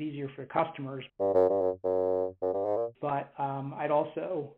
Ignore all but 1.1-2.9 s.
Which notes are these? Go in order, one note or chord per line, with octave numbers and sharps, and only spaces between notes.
G2
F#2
G2
F#2
F#2
F#2
G2
G#2
A#2